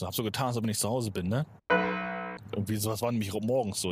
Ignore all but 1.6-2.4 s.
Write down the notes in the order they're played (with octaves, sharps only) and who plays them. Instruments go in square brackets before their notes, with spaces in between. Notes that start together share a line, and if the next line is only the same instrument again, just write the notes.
[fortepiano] B1 B4